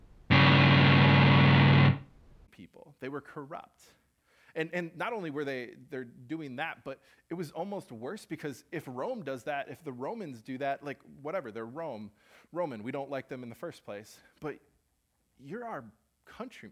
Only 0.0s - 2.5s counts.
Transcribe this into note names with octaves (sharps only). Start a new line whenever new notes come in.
G2 C#3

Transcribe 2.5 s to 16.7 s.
people. They were corrupt. And, and not only were they they're doing that, but it was almost worse because if Rome does that, if the Romans do that, like whatever, they're Rome, Roman, we don't like them in the first place. But you're our country,